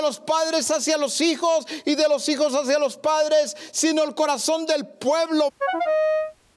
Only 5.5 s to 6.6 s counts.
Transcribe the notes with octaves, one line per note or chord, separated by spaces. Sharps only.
C#5
F#5
E4
F5
D#5